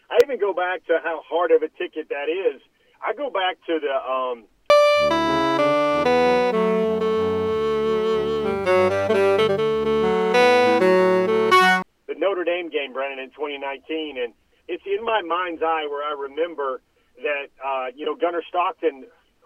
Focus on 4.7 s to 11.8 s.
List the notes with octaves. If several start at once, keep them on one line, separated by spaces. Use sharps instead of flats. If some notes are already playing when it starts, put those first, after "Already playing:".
Already playing: D5
D2
E4
C#3
D3 D4
E2
B3
F#3
F#3 A3
F#2
A3
F#2
D2
F#3
D2
G2 G3
F#3
G2
G3
G2 A3
G3
D3 A3
G3
A3
D2
A3
F#3
A2 B3
A2
F#3
A2
F#3 A3
F#4
F#3